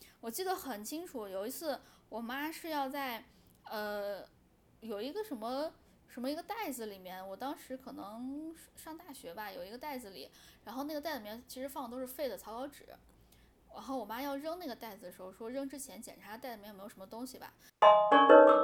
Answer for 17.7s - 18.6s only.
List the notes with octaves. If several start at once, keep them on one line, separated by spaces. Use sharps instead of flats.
D#5 E5 G#5 A#5 C6 D#6
C#4 D4 A#4 D5 G#5 C#6
D#4 A#4 B4 C#5 D#5
D6 E6